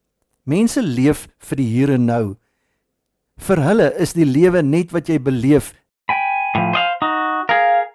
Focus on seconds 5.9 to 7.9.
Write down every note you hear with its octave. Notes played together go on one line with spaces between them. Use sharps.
G5 G#5 B5
A2 F3
C5 D#5 F5
D#4 F#4
G#4 A#4 F5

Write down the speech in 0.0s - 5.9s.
Mense leef vir die hier en nou. Vir hulle is die lewe net wat jy beleef